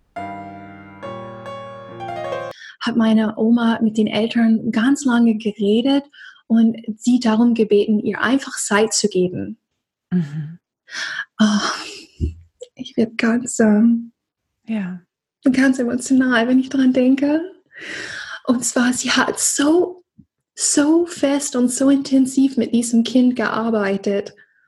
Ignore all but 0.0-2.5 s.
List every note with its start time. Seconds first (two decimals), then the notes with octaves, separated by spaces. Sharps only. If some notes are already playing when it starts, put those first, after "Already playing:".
0.16 G2 D#3 G3 F5
1.03 A#2 G3 C#5
1.46 C#5
1.89 A#2 F3
2.00 G5
2.08 F5
2.16 D#5
2.24 C#5
2.32 C5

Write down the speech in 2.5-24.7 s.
hat meine Oma mit den Eltern ganz lange geredet und sie darum gebeten, ihr einfach Zeit zu geben. Mhm. Oh, ich werde ganz, ähm, ja. ganz emotional, wenn ich daran denke. Und zwar, sie hat so, so fest und so intensiv mit diesem Kind gearbeitet,